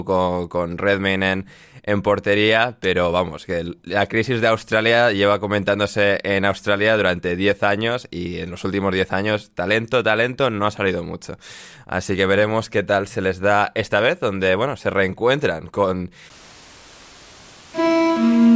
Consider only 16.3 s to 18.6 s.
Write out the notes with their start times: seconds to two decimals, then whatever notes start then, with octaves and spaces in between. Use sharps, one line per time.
17.76 E4
18.20 A#3